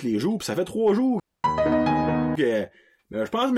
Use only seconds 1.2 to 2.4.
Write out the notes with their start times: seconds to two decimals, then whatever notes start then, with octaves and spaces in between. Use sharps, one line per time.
1.44 D#2 B5
1.58 D#5
1.65 D#3 B3 D#4
1.72 D#5
1.86 D#2 G#5
2.07 D#3 B3 D#4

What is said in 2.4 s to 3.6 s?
que, ben, je pense que